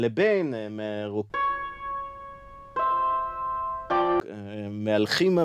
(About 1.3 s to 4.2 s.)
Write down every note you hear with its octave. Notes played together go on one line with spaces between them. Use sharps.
C#5
C5 E5
F3 D5 G5 D6